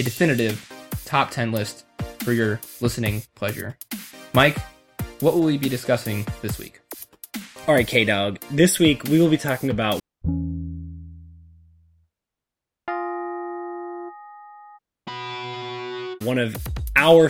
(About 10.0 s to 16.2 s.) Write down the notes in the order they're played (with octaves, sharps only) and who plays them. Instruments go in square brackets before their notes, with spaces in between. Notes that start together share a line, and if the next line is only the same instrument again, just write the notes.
[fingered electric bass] E2 E3 C#4
[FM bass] F4 [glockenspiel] G#5 D#6 A#6
[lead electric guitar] F#4 B5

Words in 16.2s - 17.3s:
one of our